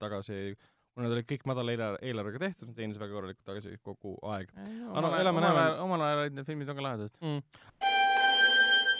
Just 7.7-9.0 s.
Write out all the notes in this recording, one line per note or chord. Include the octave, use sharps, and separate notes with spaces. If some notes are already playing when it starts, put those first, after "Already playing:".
G5
G6